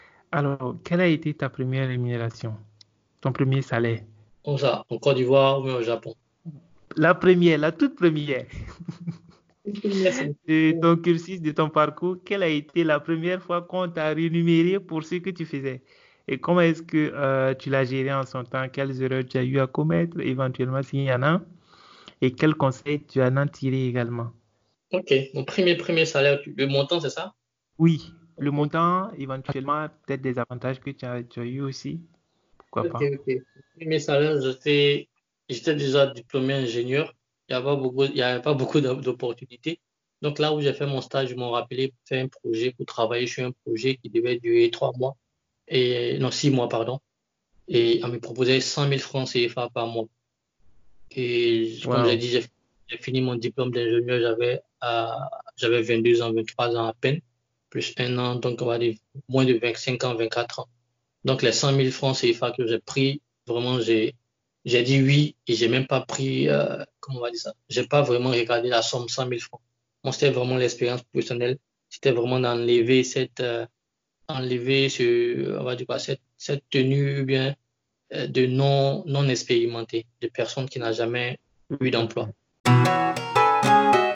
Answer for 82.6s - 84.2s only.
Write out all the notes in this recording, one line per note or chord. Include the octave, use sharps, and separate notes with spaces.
B2 E3 F#4
E3 F#4 C#5
A#4
D4 A4 B4 G#5
G#3 C#4 F4 G#4
F#4 D#5 E5